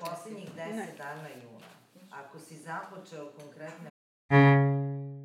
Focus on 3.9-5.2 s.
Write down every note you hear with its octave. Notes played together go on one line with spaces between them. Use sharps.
C#3